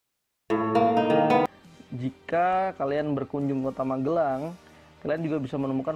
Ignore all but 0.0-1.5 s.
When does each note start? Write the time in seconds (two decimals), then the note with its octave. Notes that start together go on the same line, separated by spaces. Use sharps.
0.50 A2
0.75 A#3
0.97 D#4
1.10 D#3
1.30 B3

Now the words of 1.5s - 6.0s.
jika kalian berkunjung kota Magelang, kalian juga bisa menemukan